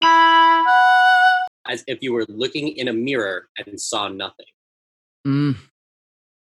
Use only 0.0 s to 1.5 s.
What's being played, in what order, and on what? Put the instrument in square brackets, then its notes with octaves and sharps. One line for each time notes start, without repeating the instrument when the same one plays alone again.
[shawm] E4 [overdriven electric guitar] B5
[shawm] F#5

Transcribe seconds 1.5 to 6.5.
as if you were looking in a mirror and saw nothing. Mm.